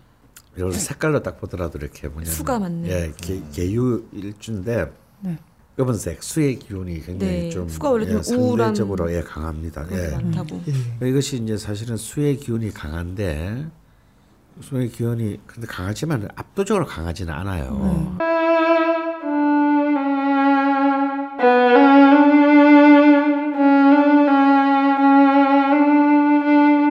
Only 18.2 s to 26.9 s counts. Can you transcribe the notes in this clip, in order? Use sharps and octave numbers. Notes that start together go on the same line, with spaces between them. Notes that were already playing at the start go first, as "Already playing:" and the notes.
Already playing: E4
D4
C#4
B3
C#4
D4
C#4
D4
C#4
C#4
D4
D4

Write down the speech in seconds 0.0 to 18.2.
이걸 색깔로 딱 보더라도 이렇게 뭐냐면 수가 많네요. 예, 개, 개유일주인데 네. 검은색 수의 기운이 굉장히 네, 좀 수가 원래 예, 상대적으로 예, 강합니다. 예. 많다고. 예. 이것이 이제 사실은 수의 기운이 강한데 수의 기운이 근데 강하지만 압도적으로 강하지는 않아요.